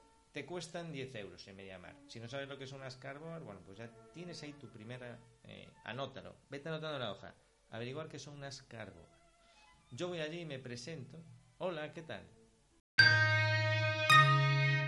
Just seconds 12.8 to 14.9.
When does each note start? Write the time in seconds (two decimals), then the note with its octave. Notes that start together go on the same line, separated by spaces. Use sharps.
12.99 A2 D#4 G6
14.10 C#3 D#6 A#6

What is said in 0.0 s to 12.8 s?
Te cuestan 10 euros en Mediamar. Si no sabes lo que son unas cardboard, bueno, pues ya tienes ahí tu primera... Eh, anótalo. Vete anotando la hoja. Averiguar qué son unas cardboard. Yo voy allí y me presento. Hola, ¿qué tal?